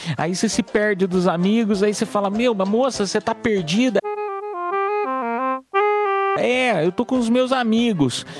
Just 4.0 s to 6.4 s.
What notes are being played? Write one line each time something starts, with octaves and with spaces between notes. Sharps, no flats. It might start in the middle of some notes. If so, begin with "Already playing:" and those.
G#4
G#4
G4
G#4
F4
G4
G#4
C4
A#3
C4
G4
G#4
G4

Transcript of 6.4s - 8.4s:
É, eu tô com os meus amigos.